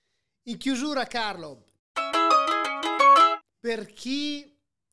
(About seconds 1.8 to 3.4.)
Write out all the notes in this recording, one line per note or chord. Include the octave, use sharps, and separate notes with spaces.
C#4 E5 E6
E4 G#4 E5 E6
C#4 D#5 D#6
E4 G#4
C#4
E4 G#4
C#4 C#5 C#6
E4 G#4 E5 E6